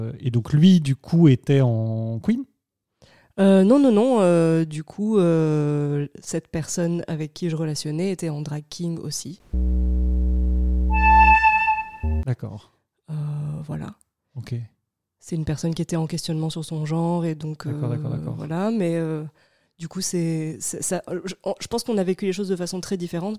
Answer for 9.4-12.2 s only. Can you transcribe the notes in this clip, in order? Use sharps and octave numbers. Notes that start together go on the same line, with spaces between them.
B1
A5
D#2